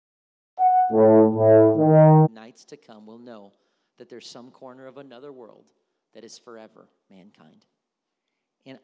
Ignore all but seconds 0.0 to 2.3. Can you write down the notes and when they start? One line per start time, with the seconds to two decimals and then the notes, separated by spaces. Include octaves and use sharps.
0.59 F#5
0.93 A2
1.35 A2
1.77 D#3